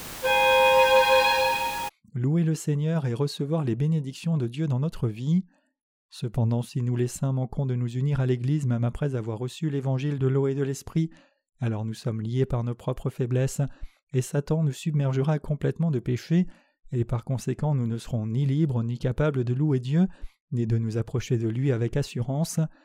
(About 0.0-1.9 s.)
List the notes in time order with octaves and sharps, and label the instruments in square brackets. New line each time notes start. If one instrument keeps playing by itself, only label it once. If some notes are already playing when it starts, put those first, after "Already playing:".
[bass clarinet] C5 [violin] G#5 A#5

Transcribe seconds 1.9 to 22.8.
louer le Seigneur et recevoir les bénédictions de Dieu dans notre vie. Cependant, si nous les saints manquons de nous unir à l'Église même après avoir reçu l'évangile de l'eau et de l'esprit, alors nous sommes liés par nos propres faiblesses, et Satan nous submergera complètement de péché, et par conséquent nous ne serons ni libres ni capables de louer Dieu, ni de nous approcher de lui avec assurance.